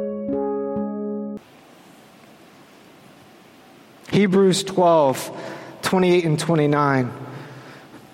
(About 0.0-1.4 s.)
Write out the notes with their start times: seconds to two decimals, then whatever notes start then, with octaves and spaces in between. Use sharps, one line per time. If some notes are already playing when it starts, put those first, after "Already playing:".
Already playing: G#3 C#5
0.28 C#4 G#4
0.76 G#3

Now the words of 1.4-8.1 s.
Hebrews 12, 28 and 29.